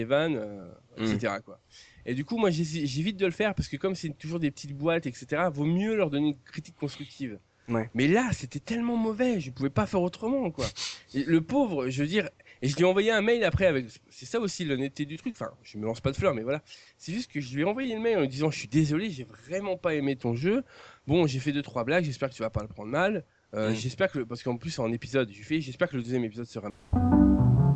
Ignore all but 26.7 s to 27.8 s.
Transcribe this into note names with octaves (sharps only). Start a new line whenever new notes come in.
F#2 B3
C2 G3 B3 D4
D2 G2 B2
D2 C#3 F3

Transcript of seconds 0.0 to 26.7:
vannes, euh, Mm. etc. Quoi. Et du coup, moi, j'évite de le faire parce que comme c'est toujours des petites boîtes, etc., vaut mieux leur donner une critique constructive. Ouais. Mais là, c'était tellement mauvais, je pouvais pas faire autrement, quoi. Et le pauvre, je veux dire, et je lui ai envoyé un mail après avec, c'est ça aussi l'honnêteté du truc. Enfin, je me lance pas de fleurs, mais voilà. C'est juste que je lui ai envoyé le mail en lui disant, je suis désolé, j'ai vraiment pas aimé ton jeu. Bon, j'ai fait deux trois blagues, j'espère que tu vas pas le prendre mal. Euh, Mm. J'espère que, parce qu'en plus en épisode, j'ai fait, j'espère que le deuxième épisode sera